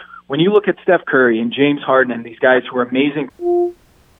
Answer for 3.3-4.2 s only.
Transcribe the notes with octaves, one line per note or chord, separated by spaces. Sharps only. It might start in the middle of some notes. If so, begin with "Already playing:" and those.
F4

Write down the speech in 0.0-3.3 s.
when you look at Steph Curry and James Harden and these guys who are amazing